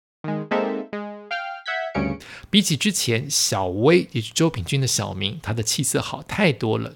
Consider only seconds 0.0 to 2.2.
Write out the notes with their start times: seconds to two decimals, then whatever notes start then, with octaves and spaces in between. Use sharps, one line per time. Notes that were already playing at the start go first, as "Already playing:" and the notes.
0.24 D#3 G#3
0.51 G#3 A#3 C4 D#4 A4 E5
0.93 G#3
1.31 F5 G5 F6
1.66 E5 F#5 G6 G#6 B6
1.94 D2 G2 C#3 C#4 C#7 D7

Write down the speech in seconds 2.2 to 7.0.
比起之前，小薇也是周品君的小名，他的气色好太多了。